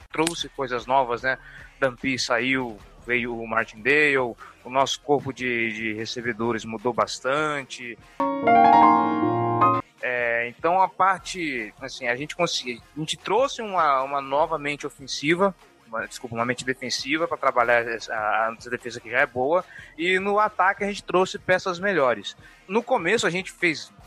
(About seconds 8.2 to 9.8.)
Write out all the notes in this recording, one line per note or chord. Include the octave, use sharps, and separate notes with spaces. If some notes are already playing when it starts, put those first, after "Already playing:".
Already playing: C#4 A#5 C#6
A#3 F5
G5
G#5
A#5
A#3 G#5 C6
A#2
C#4 C6 D#6